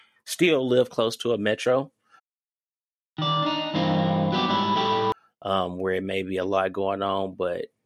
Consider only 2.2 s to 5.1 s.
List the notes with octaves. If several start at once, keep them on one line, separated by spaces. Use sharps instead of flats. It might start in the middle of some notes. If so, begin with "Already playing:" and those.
D#3 D5
D4 D#4
G2 E3 A#3 C4 D#4
F#3 G3 B3 E4 G4
G#2 G3 E4
A2 G3 A3 E4 G4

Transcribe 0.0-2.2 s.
still live close to a metro